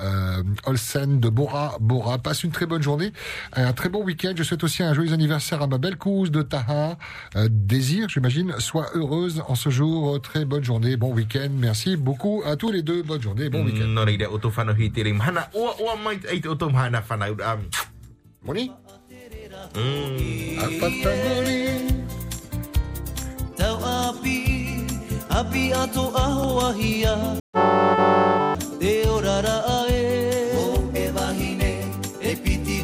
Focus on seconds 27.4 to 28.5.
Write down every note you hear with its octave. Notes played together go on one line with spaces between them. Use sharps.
G2 F#3 A4
G2 F#3
D3 G3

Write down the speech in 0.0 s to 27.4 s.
euh, Olsen de Bora, Bora. Passe une très bonne journée, un très bon week-end. Je souhaite aussi un joyeux anniversaire à ma belle couse de Taha, euh, Désir, j'imagine. Sois heureuse en ce jour, très bonne journée, bon week-end. Merci beaucoup à tous les deux, bonne journée, bon week-end. No reira o tō whanau hi te rim. Hana, ua, ua mai te ei te o tō mahana whanau. Um, Moni? Mm. Tau api, api ato aho ahia,